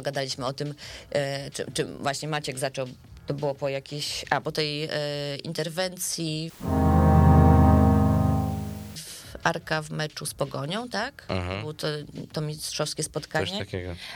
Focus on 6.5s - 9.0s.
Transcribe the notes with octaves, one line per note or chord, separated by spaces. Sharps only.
E2 G#2 C3 D#3